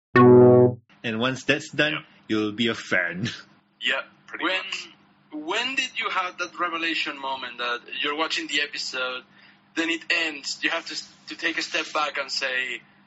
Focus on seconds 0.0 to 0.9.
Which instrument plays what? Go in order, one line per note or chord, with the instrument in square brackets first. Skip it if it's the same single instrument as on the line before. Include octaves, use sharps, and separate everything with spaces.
[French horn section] G#2 B2 [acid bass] F#4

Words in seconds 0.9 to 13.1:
And once that's done, Yeah. you'll be a fan. Yeah, pretty When much. when did you have that revelation moment that you're watching the episode, then it ends? You have to to take a step back and say,